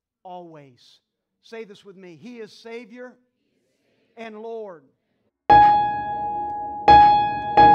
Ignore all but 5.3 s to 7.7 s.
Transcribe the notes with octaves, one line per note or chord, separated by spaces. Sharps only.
G#5
G#5
G#5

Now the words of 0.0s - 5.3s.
always. Say this with me He is Savior, and Lord,